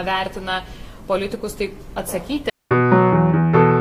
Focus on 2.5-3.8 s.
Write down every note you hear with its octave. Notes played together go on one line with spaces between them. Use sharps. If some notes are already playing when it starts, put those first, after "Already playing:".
B2
F#3
E2
E2
B2 A4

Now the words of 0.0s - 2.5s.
vertina politikus taip atsakyti,